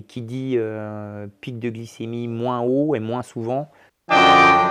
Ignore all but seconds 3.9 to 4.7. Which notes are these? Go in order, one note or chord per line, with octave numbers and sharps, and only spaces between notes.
F#2 D3 F3 D4 D#5 G5